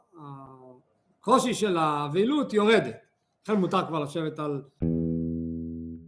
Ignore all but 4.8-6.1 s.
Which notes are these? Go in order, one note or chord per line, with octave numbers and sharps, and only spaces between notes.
E2